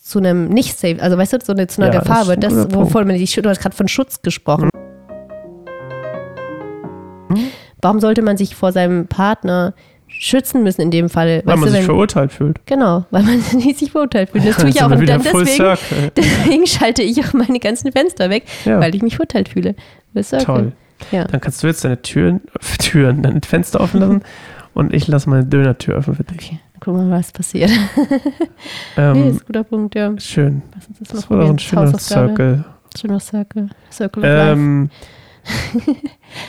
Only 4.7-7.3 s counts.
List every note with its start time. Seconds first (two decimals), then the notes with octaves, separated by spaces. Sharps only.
4.74 C2 C#5
5.09 C2 D#5
5.30 D#5
5.44 F3
5.67 C5
5.79 C3
5.90 C5
6.03 D#5
6.14 F#2 C#5
6.37 C5
6.49 D#3
6.61 G#4
6.84 F#2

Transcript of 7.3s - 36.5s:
Mhm. Warum sollte man sich vor seinem Partner schützen müssen in dem Fall? Weil man du, sich wenn, verurteilt fühlt. genau, weil man sich verurteilt fühlt. Das tue ich auch. Und dann deswegen, deswegen schalte ich auch meine ganzen Fenster weg, Ja. weil ich mich verurteilt fühle. Toll. Ja. Dann kannst du jetzt deine Türen, Türen, deine Fenster offen lassen und ich lasse meine Dönertür offen für dich. Okay, gucken was passiert. Ähm, nee, ist ein guter Punkt, ja. schön. Uns das, Das war doch ein schöner Hausaufgabe. Circle. Schöner Circle. Circle of Life. Ähm,